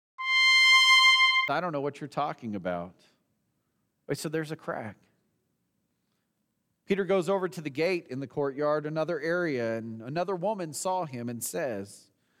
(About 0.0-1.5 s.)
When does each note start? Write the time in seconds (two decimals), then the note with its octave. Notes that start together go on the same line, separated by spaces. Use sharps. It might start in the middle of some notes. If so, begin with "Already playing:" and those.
0.21 C6